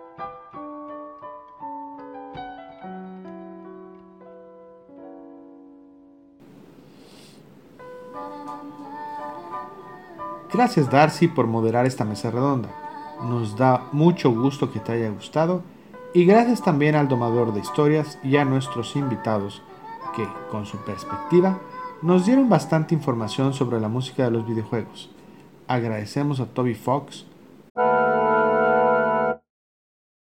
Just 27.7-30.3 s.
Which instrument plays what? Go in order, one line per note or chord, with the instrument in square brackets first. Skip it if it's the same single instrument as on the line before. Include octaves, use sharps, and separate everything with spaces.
[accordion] D#2 A3 A4 B4 F#5 F6